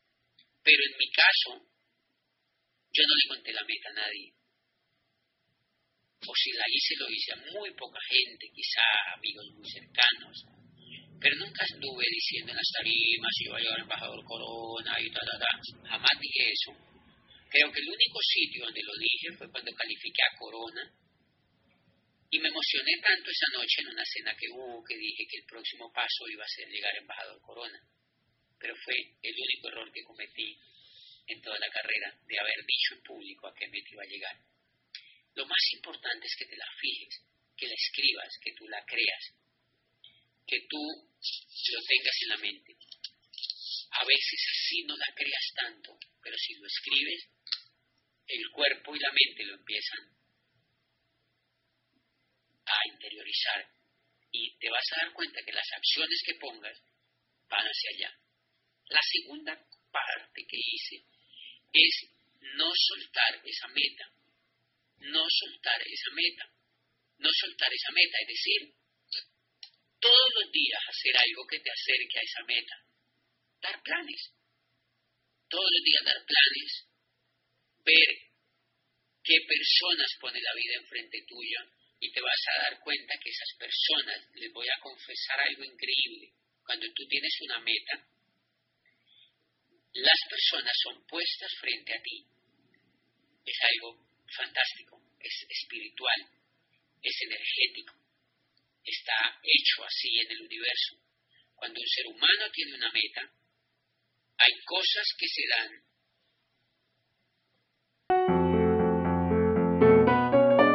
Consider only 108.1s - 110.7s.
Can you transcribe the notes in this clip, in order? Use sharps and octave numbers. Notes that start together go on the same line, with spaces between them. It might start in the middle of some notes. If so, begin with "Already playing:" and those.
Already playing: F#4 F#5
F2
A3
F2
F2
A3
F2
B2 A3 A4
B2 B3 B4
B2 C#4 C#5
C#5
G#3 D4 D5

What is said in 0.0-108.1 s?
Pero en mi caso, yo no le conté la meta a nadie. O si la hice, lo hice a muy poca gente, quizá amigos muy cercanos. Pero nunca estuve diciendo en las tarimas iba a llegar el embajador Corona y tal, tal, tal. Jamás dije eso. Creo que el único sitio donde lo dije fue cuando califiqué a Corona. Y me emocioné tanto esa noche en una cena que hubo que dije que el próximo paso iba a ser llegar embajador Corona. Pero fue el único error que cometí en toda la carrera de haber dicho en público a qué meta iba a llegar. Lo más importante es que te la fijes, que la escribas, que tú la creas, que tú lo tengas en la mente. A veces así no la creas tanto, pero si lo escribes, el cuerpo y la mente lo empiezan a interiorizar. Y te vas a dar cuenta que las acciones que pongas van hacia allá. La segunda parte que hice es no soltar esa meta, no soltar esa meta, no soltar esa meta, es decir, todos los días hacer algo que te acerque a esa meta, dar planes, todos los días dar planes, ver qué personas pone la vida enfrente tuya y te vas a dar cuenta que esas personas, les voy a confesar algo increíble, cuando tú tienes una meta, las personas son puestas frente a ti. Es algo fantástico, es espiritual, es energético, está hecho así en el universo. Cuando un ser humano tiene una meta, hay cosas que se dan